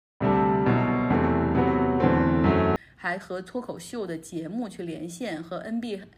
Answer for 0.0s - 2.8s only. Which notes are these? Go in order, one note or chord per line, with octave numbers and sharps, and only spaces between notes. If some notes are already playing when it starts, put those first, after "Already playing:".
D2 C3 G3 D4 A4
C2 B2 F#3
E2 C3 E3 A3
C3 F#3 B3
E2 D3 A3 C4
F#2 F#3 A3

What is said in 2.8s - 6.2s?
还和脱口秀的节目去连线，和 N B